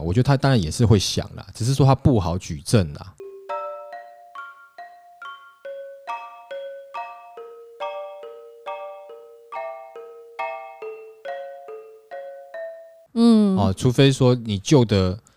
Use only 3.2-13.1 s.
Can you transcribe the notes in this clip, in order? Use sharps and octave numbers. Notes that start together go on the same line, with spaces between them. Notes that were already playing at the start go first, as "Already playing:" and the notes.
Already playing: G4
D5 F5 A#5 E6
F5
C#6 F6
F5
C#6 F6
C#5
F5 A#5 D6
C#5
F5 A#5 D6
A#4
D5 G5 A#5 D6
A#4
D5 G5 A#5 D6
A#4
E5 G5 A#5 D6
A#4
E5 G5 A#5 D6
A4
C#5 F5
A4
C#5 F5
E5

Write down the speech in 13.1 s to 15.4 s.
嗯，哦，除非说你旧的